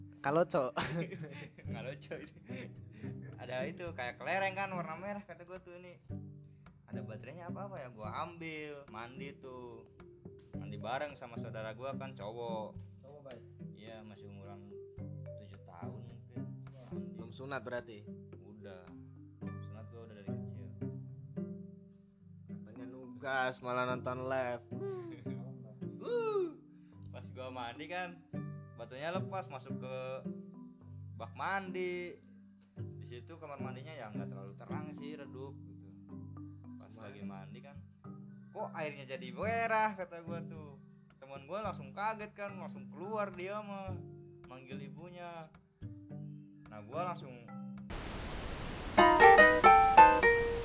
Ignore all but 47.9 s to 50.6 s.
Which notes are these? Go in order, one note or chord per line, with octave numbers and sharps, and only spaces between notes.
D#4 F4 A#5 B5
G4 A4 A#4
D#4 B4 D#5
A4 G5
D#4 B4 C5 A5
A#4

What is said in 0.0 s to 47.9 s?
Kaloco. Ini. Ada itu kayak kelereng kan warna merah kata gue tuh ini. Ada baterainya apa apa ya gue ambil mandi tuh. Mandi bareng sama saudara gue kan cowok. Coba baik. Iya masih umuran sunat berarti? Udah. Sunat gue udah dari kecil. Katanya nugas malah nonton live. Pas gua mandi kan batunya lepas masuk ke bak mandi. Di situ kamar mandinya ya nggak terlalu terang sih redup gitu. Pas lagi mandi kan kok airnya jadi merah kata gua tuh. Teman gua langsung kaget kan langsung keluar dia mah manggil ibunya nah gua langsung